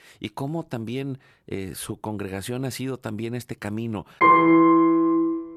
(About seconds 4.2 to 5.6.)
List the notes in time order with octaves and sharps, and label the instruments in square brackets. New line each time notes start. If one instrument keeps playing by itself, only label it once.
[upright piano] E3 C6 C7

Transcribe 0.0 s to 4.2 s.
y cómo también eh, su congregación ha sido también este camino